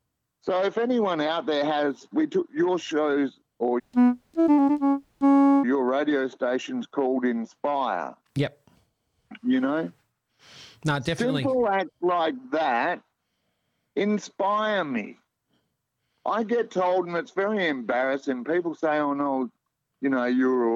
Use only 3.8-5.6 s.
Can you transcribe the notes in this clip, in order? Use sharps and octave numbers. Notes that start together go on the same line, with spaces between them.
B3
E4
D4
C#4
D4
C#4
C#4